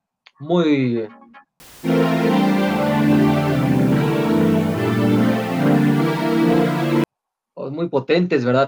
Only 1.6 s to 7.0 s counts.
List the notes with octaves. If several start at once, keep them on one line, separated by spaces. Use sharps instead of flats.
E3 A3 C4 F4 A#4
G3 D4 G4 C5
E2 D3 A3 D4
F2 D3 A3 D4 G4
E2 C3 G3
E2 D3 A3 E4 A#4
G2 E3 A3
A#2 G3 D4 A4
F3 A3 C4
D3 G3 A#3 D4
E3 A#3 E4 A#4
D3 F3 A#3 E4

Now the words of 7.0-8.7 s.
muy potentes, ¿verdad?